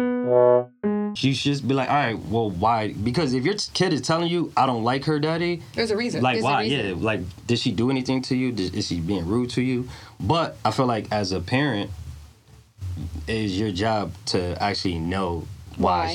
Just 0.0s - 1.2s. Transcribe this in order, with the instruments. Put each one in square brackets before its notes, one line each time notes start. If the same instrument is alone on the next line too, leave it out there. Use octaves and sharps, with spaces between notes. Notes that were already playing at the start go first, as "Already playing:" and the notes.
Already playing: [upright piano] B3
[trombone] B2
[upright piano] G#3